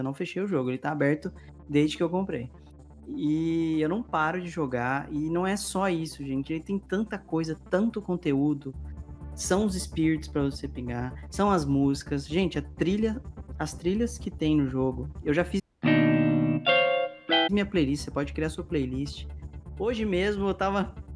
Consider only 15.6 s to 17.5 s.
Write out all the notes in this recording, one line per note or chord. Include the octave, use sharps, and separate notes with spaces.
D#2 B2 D4 D#4
C5 C#5 F5
E4 B4 E5 G5 G#5